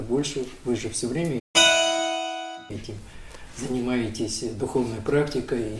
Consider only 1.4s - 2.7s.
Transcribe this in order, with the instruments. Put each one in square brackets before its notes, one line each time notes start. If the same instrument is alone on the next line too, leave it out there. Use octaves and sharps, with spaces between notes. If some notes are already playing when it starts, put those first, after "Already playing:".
[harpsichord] E4 D#5 F#5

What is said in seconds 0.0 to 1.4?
больше. Вы же все время